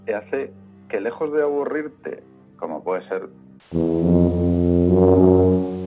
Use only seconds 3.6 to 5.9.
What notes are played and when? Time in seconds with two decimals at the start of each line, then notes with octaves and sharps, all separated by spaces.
3.73 E2
4.02 F2
4.30 F2
4.88 F#2
5.17 F#2